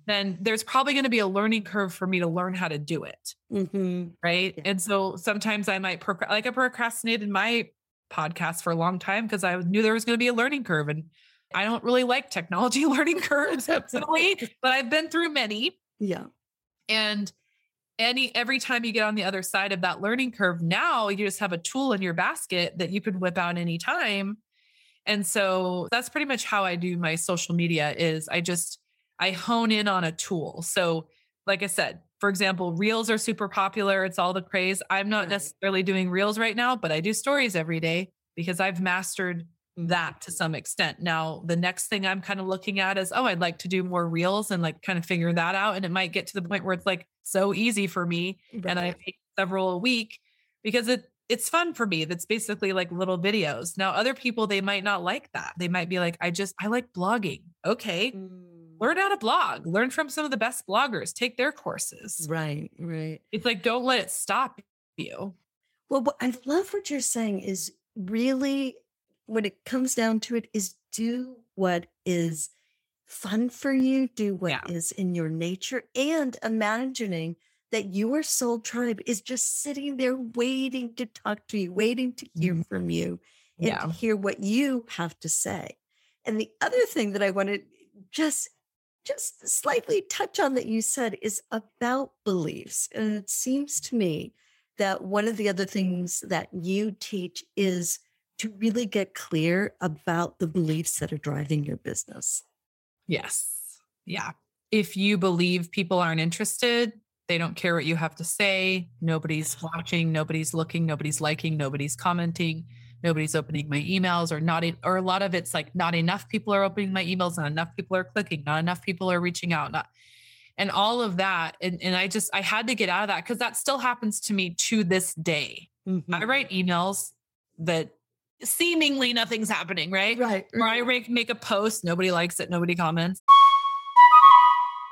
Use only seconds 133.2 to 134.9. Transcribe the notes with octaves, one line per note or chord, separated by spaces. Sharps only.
C#6
B5
D#6
C#6
B5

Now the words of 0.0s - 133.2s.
then there's probably going to be a learning curve for me to learn how to do it. hmm Right. Yeah. And so sometimes I might, proc- like I procrastinated my podcast for a long time because I knew there was going to be a learning curve. And I don't really like technology learning curves, personally, but I've been through many. Yeah. And any every time you get on the other side of that learning curve, now you just have a tool in your basket that you can whip out anytime. And so that's pretty much how I do my social media is I just I hone in on a tool. So like I said, for example, reels are super popular. It's all the craze. I'm not necessarily doing reels right now, but I do stories every day because I've mastered that to some extent. Now, the next thing I'm kind of looking at is, oh, I'd like to do more reels and like kind of figure that out. And it might get to the point where it's like so easy for me and I make several a week because it it's fun for me. That's basically like little videos. Now, other people they might not like that. They might be like, I just I like blogging. Okay, Mm. learn how to blog. Learn from some of the best bloggers. Take their courses. Right. Right. It's like don't let it stop you. Well, what I love what you're saying is really when it comes down to it is do what is fun for you, do what is Yeah. in your nature, and imagining that your soul tribe is just sitting there waiting to talk to you, waiting to hear mm-hmm. from you and Yeah. to hear what you have to say. And the other thing that I want to just just slightly touch on that you said is about beliefs. And it seems to me that one of the other things that you teach is to really get clear about the beliefs that are driving your business. Yes. Yeah. If you believe people aren't interested, they don't care what you have to say, nobody's watching, nobody's looking, nobody's liking, nobody's commenting, nobody's opening my emails or not or a lot of it's like not enough people are opening my emails, not enough people are clicking, not enough people are reaching out, not and all of that. And, and I just I had to get out of that because that still happens to me to this day. Mm-hmm. I write emails that seemingly nothing's happening, right? Right. Or I make, make a post, nobody likes it, nobody comments.